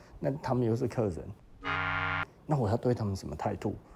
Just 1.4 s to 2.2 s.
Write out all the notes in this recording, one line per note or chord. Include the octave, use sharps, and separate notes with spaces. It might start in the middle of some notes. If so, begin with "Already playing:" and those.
F#2 D#3 G#4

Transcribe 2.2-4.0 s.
那我要对他们什么态度？